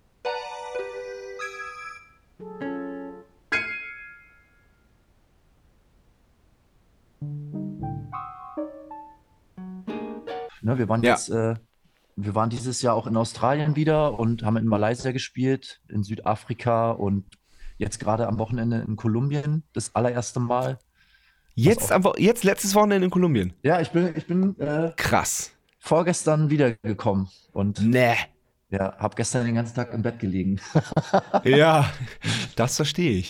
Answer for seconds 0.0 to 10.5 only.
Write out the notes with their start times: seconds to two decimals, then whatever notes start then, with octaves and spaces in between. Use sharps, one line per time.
0.25 B4 D5 F#5 A5 A#5
0.75 G4 B4
1.39 D#6 E6 G#6 D7
2.39 F#3 G#4 A4
2.62 C#4 F4 A4
3.52 F6 G#6 C7 C#7 D#7
7.21 D3
7.52 D3 G3 D#4
7.79 C2 A2 D3 G5
8.12 F#5 G5 C6 C#6 D#6 E6
8.57 D#4 C#5 D5
8.91 A5
9.58 F#3
9.87 A3 A#3 D4 D#4 G4 G#4
10.27 A#4 C#5 D5 E5 F#5